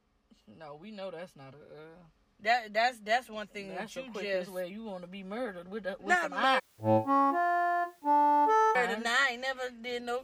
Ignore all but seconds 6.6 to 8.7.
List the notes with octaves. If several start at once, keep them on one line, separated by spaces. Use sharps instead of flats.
A2
C#4
F4
D4
A4